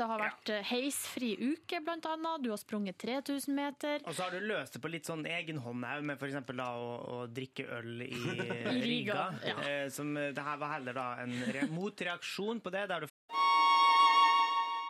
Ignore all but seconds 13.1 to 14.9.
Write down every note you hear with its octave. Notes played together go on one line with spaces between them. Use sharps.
A#5 C#6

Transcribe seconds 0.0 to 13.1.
Det har vært eh, heisfri uke, blant annet. Du har sprunget 3000 meter. Og så har du løst det på litt sånn egenhånd òg, med f.eks. da å, å drikke øl i, Riga, Riga. ja. Eh, som, eh, det her var heller da en re motreaksjon på det, der du